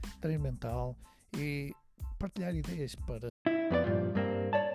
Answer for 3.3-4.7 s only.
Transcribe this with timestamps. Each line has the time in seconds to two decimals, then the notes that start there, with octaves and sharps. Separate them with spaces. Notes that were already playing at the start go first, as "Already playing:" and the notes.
3.46 E4
3.70 F2 B3 F#4 D5
3.84 G2 A#2 F3
4.15 G2 A#3 C4
4.53 C#5 D5 A5